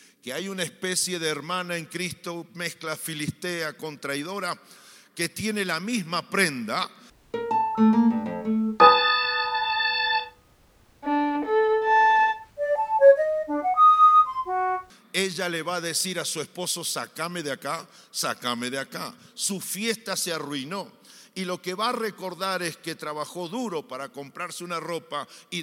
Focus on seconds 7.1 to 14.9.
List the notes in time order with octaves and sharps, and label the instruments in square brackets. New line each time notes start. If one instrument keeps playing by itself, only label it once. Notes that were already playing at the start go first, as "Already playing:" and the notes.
[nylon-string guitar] A#4
A5
A3
A#3
G2
F2
A3
[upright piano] B4 G#5 D#6 [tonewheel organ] A5
[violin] D4
A4
A5
[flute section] D5
A5
C#5
D#5
D4
F#5
D#6
C6
F#4